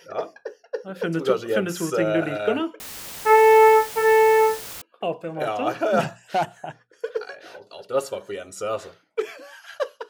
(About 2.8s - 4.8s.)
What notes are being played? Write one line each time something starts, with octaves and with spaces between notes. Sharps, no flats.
A4
A4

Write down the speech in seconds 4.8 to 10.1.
Ap og Nato. ja, ja. Nei, Jeg har alltid vært svak for Jens, jeg, altså.